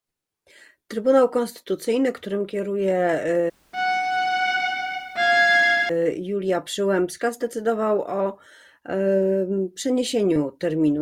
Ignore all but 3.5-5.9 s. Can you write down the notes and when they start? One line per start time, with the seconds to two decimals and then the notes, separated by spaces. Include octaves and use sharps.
3.75 F#5
5.17 F5 G#6